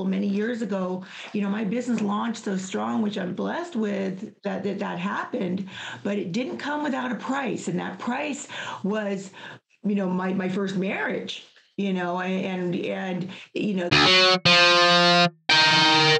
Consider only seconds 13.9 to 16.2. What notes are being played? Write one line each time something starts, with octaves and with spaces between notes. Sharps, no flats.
D2
F#3
F3
A#4 G5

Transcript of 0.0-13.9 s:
many years ago. You know, my business launched so strong, which I'm blessed with that that, that happened, but it didn't come without a price. And that price was, you know, my, my first marriage you know and and you know